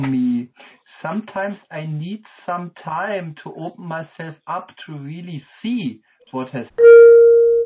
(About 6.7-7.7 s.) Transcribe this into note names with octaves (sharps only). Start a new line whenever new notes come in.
A#4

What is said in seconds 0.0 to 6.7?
me, sometimes I need some time to open myself up to really see what has